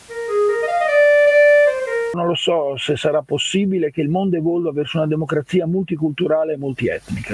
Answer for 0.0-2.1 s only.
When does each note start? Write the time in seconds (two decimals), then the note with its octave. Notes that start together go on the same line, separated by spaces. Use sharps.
0.09 A#4
0.28 G#4
0.48 A#4
0.63 D#5
0.68 F5
0.80 D#5
0.88 D5
1.27 D5
1.66 C5
1.81 C5
1.87 A#4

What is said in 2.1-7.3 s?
non lo so se sarà possibile, che il mondo evolva verso una democrazia multiculturale e multietnica,